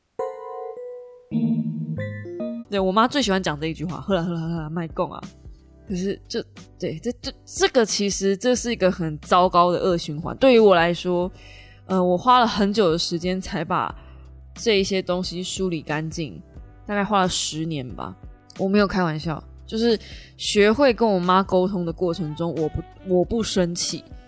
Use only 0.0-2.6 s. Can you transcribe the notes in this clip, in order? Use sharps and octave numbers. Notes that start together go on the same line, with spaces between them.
A4 A#4 C5 F#5 B5 C6
B4
D#3 E3 A3 A#3
G#2 C5 A6 B6
F4
A#3 D#5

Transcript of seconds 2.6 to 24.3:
对我妈最喜欢讲这一句话，后来后来后来卖供啊。可是这对这这这个其实这是一个很糟糕的恶循环。对于我来说，呃，我花了很久的时间才把。这一些东西梳理干净，大概花了十年吧。我没有开玩笑，就是学会跟我妈沟通的过程中，我不我不生气